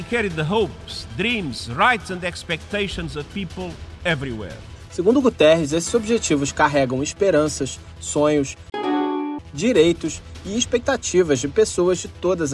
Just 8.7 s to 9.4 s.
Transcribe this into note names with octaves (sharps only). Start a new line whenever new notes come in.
G#4
D4 F#4